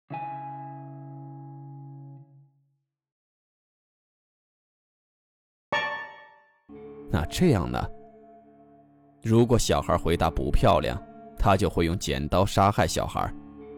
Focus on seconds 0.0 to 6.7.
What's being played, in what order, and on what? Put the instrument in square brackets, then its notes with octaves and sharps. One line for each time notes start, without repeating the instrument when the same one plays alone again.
[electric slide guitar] C#3 E4 G#5
[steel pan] D5 A5 A#5 C#6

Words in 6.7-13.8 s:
：“那这样呢？”如果小孩回答不漂亮，他就会用剪刀杀害小孩。